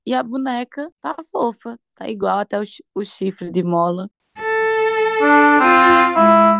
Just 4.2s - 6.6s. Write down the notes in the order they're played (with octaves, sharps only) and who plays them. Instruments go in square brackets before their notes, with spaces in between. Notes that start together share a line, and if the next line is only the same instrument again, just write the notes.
[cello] A4
[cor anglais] D4
[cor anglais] C4 [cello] F4
[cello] G#3 [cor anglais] E4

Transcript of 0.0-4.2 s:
E a boneca tá fofa, tá igual até o, o chifre de mola.